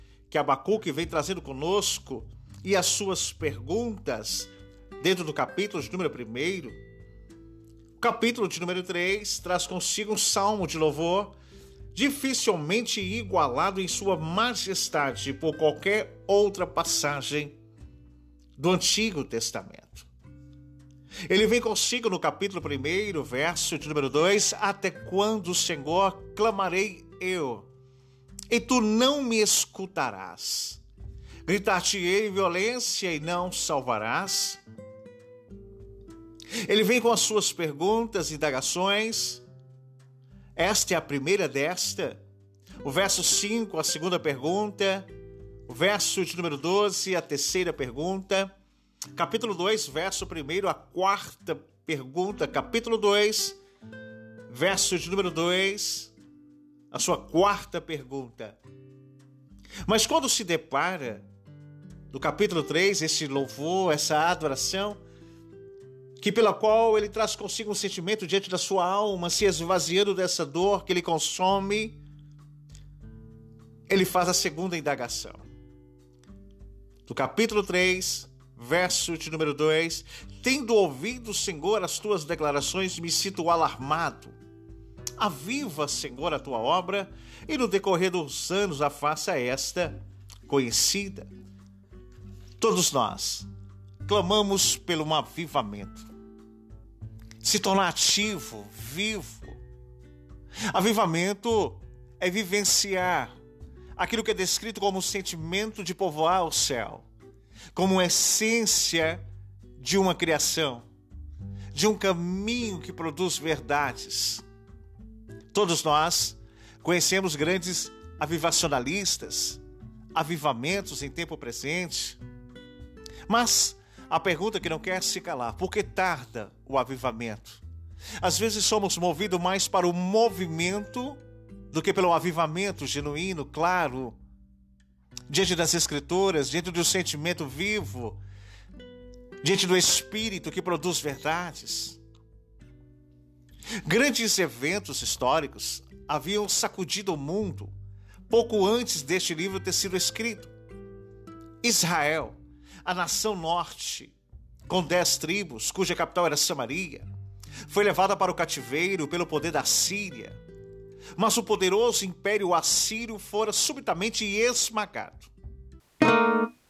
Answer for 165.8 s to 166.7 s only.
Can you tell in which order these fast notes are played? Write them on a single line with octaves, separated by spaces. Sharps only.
D#4 A3 A#3